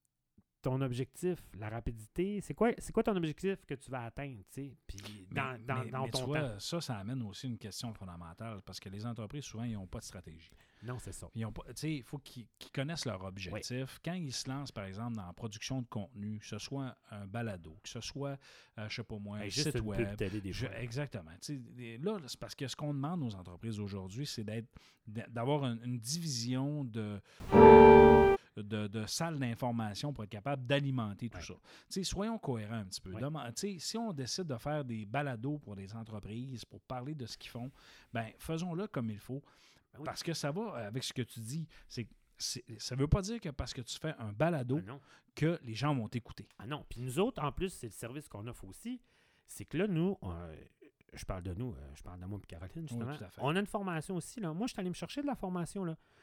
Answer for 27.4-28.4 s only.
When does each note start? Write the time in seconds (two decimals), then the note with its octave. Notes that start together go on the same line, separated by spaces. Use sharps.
27.52 D2 A#3 G4 A4